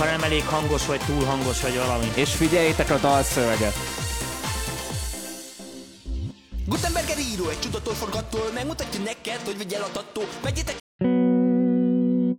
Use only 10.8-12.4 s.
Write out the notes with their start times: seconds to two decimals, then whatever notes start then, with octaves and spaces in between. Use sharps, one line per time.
11.01 F#3 B3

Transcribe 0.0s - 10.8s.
nem elég hangos, vagy túl hangos, vagy valami. És figyeljétek a dalszöveget. Gutenberger író egy csudatorforgattól megmutatja neked, hogy vegyél a tattó. Vegyétek